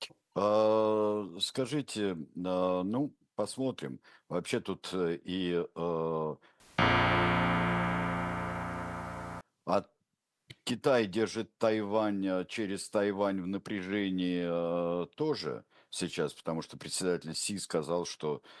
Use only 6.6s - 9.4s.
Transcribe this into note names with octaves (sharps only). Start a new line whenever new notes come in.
A#1 F2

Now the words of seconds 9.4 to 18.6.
от Китай держит Тайвань через Тайвань в напряжении тоже сейчас, потому что председатель Си сказал, что